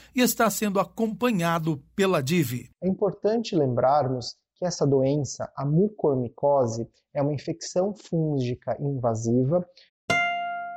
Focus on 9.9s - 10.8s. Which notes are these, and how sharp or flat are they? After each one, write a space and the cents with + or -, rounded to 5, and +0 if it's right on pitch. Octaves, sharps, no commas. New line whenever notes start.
F5 +0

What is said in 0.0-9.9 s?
e está sendo acompanhado pela DIV. É importante lembrarmos que essa doença, a mucormicose, é uma infecção fúngica invasiva